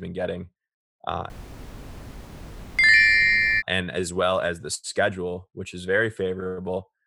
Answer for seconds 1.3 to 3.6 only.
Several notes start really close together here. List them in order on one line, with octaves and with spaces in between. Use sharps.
C7 A6 A#6 D7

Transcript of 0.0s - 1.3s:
been getting, uh,